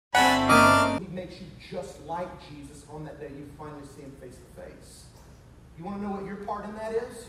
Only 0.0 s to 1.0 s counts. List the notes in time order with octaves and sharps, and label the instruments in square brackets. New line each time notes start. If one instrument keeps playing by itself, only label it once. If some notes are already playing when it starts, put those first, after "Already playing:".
[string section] G1 C4 [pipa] A3 F#5 [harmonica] D4 G#5 B5
[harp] A#3 C#4 D#5 [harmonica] D4 D6 F6